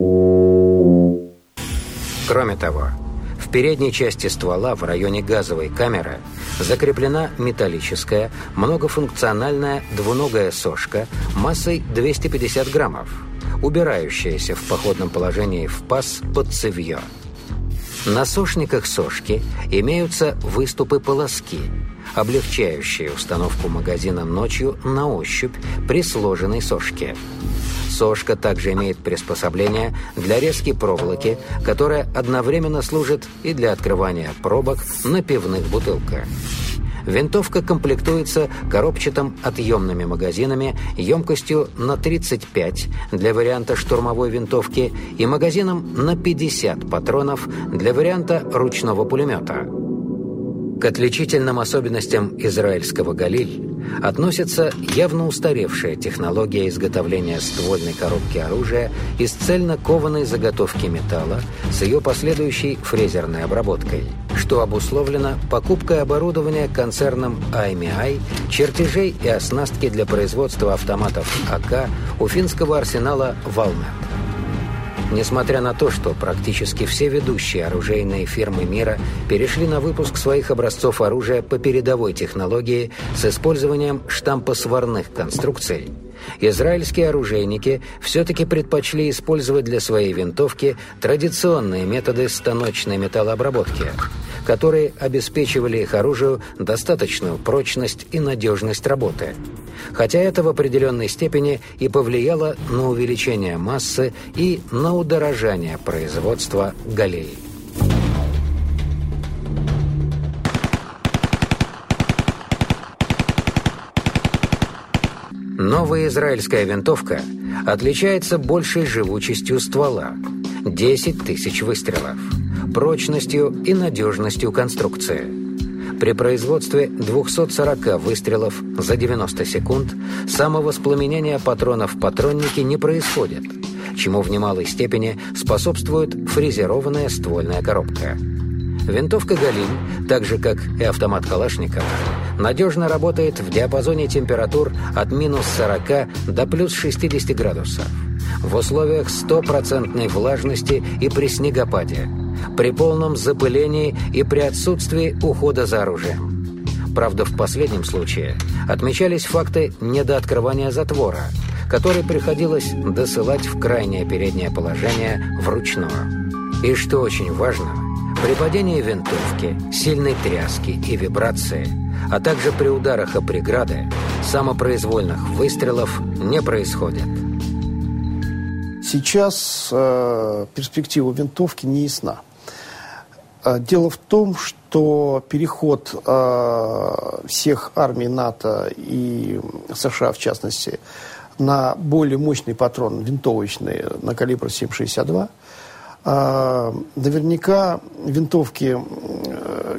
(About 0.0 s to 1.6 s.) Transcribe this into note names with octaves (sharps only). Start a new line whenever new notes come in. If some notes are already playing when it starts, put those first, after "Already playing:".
Already playing: F#2
F2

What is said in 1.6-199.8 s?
Кроме того, В передней части ствола в районе газовой камеры закреплена металлическая многофункциональная двуногая сошка массой 250 граммов, убирающаяся в походном положении в паз под цевье. На сошниках сошки имеются выступы полоски, облегчающие установку магазина ночью на ощупь при сложенной сошке. Сошка также имеет приспособление для резки проволоки, которая одновременно служит и для открывания пробок на пивных бутылках. Винтовка комплектуется коробчатым отъемными магазинами емкостью на 35 для варианта штурмовой винтовки и магазином на 50 патронов для варианта ручного пулемета. К отличительным особенностям израильского «Галиль» относится явно устаревшая технология изготовления ствольной коробки оружия из цельно кованой заготовки металла с ее последующей фрезерной обработкой, что обусловлено покупкой оборудования концерном IMI, чертежей и оснастки для производства автоматов АК у финского арсенала «Валмет». Несмотря на то, что практически все ведущие оружейные фирмы мира перешли на выпуск своих образцов оружия по передовой технологии с использованием штампосварных конструкций, израильские оружейники все-таки предпочли использовать для своей винтовки традиционные методы станочной металлообработки, которые обеспечивали их оружию достаточную прочность и надежность работы– хотя это в определенной степени и повлияло на увеличение массы и на удорожание производства галей. Новая израильская винтовка отличается большей живучестью ствола– 10 тысяч выстрелов, прочностью и надежностью конструкции– при производстве 240 выстрелов за 90 секунд самовоспламенение патронов в патроннике не происходит, чему в немалой степени способствует фрезерованная ствольная коробка. Винтовка «Галиль», так же как и автомат Калашникова, надежно работает в диапазоне температур от минус 40 до плюс 60 градусов в условиях стопроцентной влажности и при снегопаде– при полном запылении и при отсутствии ухода за оружием. Правда, в последнем случае отмечались факты недооткрывания затвора, который приходилось досылать в крайнее переднее положение вручную. И что очень важно, при падении винтовки, сильной тряски и вибрации, а также при ударах о преграды, самопроизвольных выстрелов не происходит. Сейчас э, перспектива винтовки не ясна. А, дело в том, что переход э, всех армий НАТО и США, в частности, на более мощный патрон винтовочный на калибр 7,62, э, наверняка винтовки э,